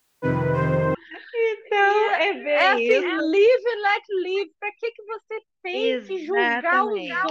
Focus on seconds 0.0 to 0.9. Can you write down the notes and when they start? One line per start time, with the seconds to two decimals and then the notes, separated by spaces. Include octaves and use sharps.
0.22 F2 C3 D#3 B4
0.53 F2 C3 D#3 C5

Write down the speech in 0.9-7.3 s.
Então, é bem é assim, isso. live and let live. Para que, que você tem Exatamente. que julgar os